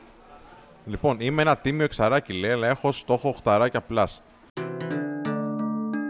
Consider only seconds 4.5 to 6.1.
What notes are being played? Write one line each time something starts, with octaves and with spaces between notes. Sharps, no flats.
C3 E3 F#4
E3
D3 D4
D3 A3
A3
D4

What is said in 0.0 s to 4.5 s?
Λοιπόν, είμαι ένα τίμιο εξαράκι, λέει, αλλά έχω στόχο οχταράκια plus.